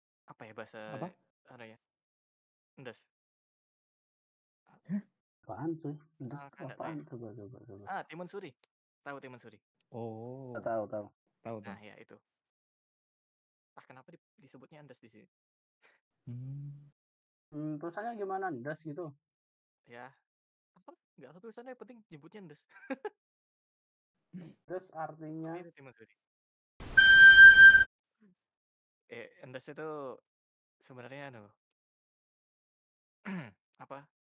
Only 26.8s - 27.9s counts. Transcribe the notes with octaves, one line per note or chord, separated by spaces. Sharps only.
G6